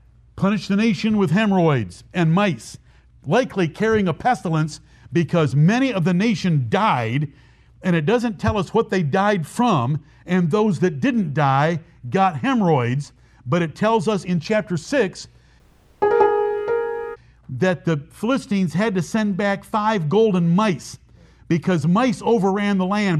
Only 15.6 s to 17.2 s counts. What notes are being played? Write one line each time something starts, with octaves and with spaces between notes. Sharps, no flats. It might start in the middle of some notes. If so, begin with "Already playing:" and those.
G#4
A#4
G#4
A#4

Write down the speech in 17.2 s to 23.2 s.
that the Philistines had to send back five golden mice because mice overran the land.